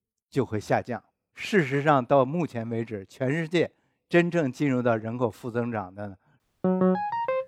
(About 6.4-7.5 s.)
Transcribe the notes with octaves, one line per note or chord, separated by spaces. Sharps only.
F#3
F#3
G#5
A#5
C5